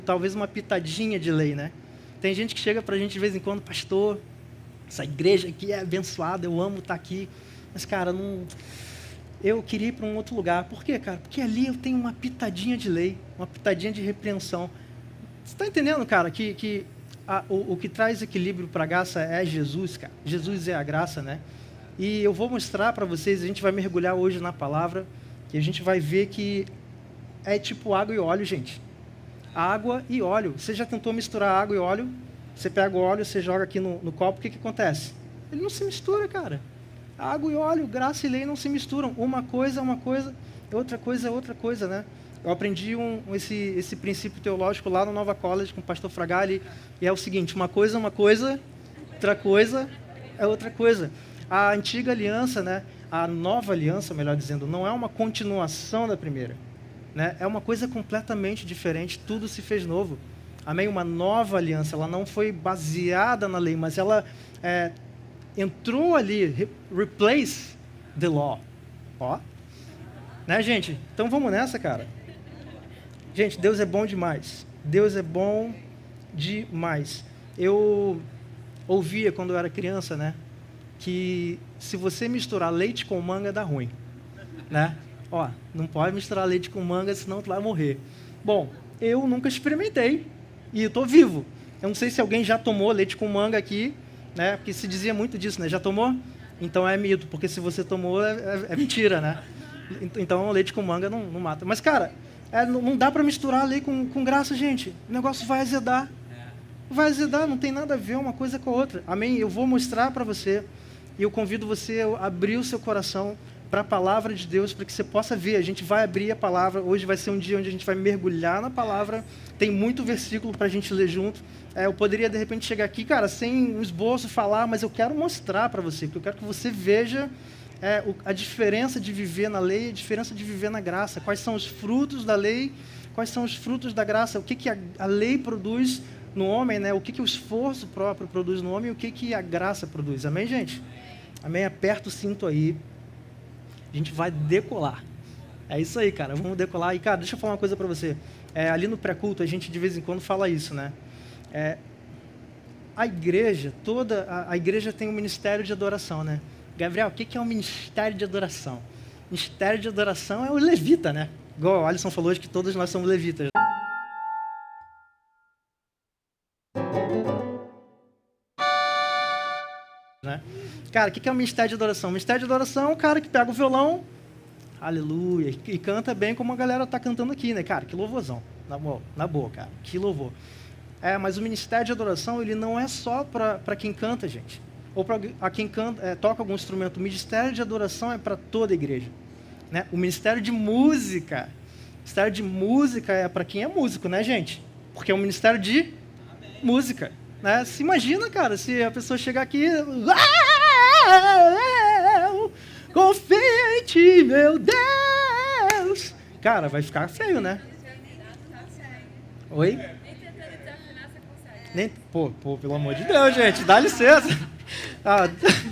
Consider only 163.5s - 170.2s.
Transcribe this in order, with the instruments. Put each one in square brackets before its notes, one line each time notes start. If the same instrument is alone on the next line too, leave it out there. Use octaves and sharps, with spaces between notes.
[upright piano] G#5 A5 F6
[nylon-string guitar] D#3 E3 F#3 C4
D3 D#3 F#3 G3 F#4 G#4
A3 C4 F4
G#2 C3 G#3 B3 C#4 D5
B3
[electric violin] D5 F#5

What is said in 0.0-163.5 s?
talvez uma pitadinha de lei, né? Tem gente que chega para a gente de vez em quando, pastor, essa igreja aqui é abençoada, eu amo estar tá aqui, mas, cara, não... eu queria ir para um outro lugar. Por quê, cara? Porque ali eu tenho uma pitadinha de lei, uma pitadinha de repreensão. Você está entendendo, cara, que, que a, o, o que traz equilíbrio para a graça é Jesus, cara. Jesus é a graça, né? E eu vou mostrar para vocês, a gente vai mergulhar hoje na palavra, e a gente vai ver que é tipo água e óleo, gente. Água e óleo. Você já tentou misturar água e óleo? Você pega o óleo, você joga aqui no, no copo, o que, que acontece? Ele não se mistura, cara. Água e óleo, graça e lei não se misturam. Uma coisa é uma coisa, outra coisa é outra coisa, né? Eu aprendi um, esse, esse princípio teológico lá no Nova College com o pastor Fragali, e é o seguinte: uma coisa é uma coisa, outra coisa é outra coisa a antiga aliança, né, a nova aliança, melhor dizendo, não é uma continuação da primeira. Né? É uma coisa completamente diferente, tudo se fez novo. Amém? Uma nova aliança, ela não foi baseada na lei, mas ela é, entrou ali, re replace the law. Ó. Né, gente? Então vamos nessa, cara. Gente, Deus é bom demais. Deus é bom demais. Eu ouvia quando eu era criança, né? que se você misturar leite com manga dá ruim, né? Ó, não pode misturar leite com manga, senão tu vai morrer. Bom, eu nunca experimentei e tô vivo. Eu não sei se alguém já tomou leite com manga aqui, né? Porque se dizia muito disso, né? Já tomou? Então é mito, porque se você tomou é, é, é mentira, né? Então leite com manga não, não mata. Mas cara, é, não, dá para misturar leite com, com graça, gente. O negócio vai azedar. Vai azedar, não tem nada a ver uma coisa com a outra. Amém? Eu vou mostrar para você e eu convido você a abrir o seu coração para a palavra de Deus, para que você possa ver. A gente vai abrir a palavra. Hoje vai ser um dia onde a gente vai mergulhar na palavra. Tem muito versículo para a gente ler junto. É, eu poderia, de repente, chegar aqui, cara, sem um esboço, falar, mas eu quero mostrar para você, porque eu quero que você veja é, o, a diferença de viver na lei e a diferença de viver na graça. Quais são os frutos da lei, quais são os frutos da graça, o que, que a, a lei produz no homem, né? o que, que o esforço próprio produz no homem e o que, que a graça produz. Amém, gente? Amém? Aperta o cinto aí. A gente vai decolar. É isso aí, cara. Vamos decolar. E, cara, deixa eu falar uma coisa para você. É, ali no pré-culto, a gente de vez em quando fala isso, né? É, a igreja, toda a, a, igreja tem um ministério de adoração, né? Gabriel, o que, é um ministério de adoração? Ministério de adoração é o levita, né? Igual o Alisson falou hoje que todos nós somos levitas,